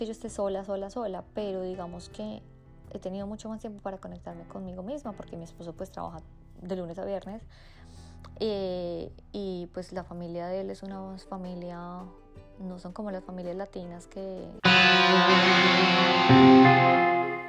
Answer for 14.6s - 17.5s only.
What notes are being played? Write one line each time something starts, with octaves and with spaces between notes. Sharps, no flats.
F3 F#3 B4
C4 F#4
C3
F4 G#4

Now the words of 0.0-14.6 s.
que yo esté sola, sola, sola, pero digamos que he tenido mucho más tiempo para conectarme conmigo misma porque mi esposo pues trabaja de lunes a viernes eh, y pues la familia de él es una familia, no son como las familias latinas que